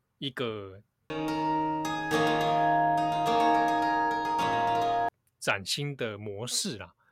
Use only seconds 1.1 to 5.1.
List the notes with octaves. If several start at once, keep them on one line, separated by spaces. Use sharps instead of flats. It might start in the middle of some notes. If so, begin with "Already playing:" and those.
Already playing: D#3 C#4
A#4
G#4
D#3 A#3 C#4 D#4
F4
G#4
D#4
F4
D#3 A#3 C#4 G#4
C#5
A#4
G#4
A#4
A#4
G#4
A#2 G#3 C#4 F4
D#4
F4
A#4
G#4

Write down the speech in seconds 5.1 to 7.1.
崭新的模式啦。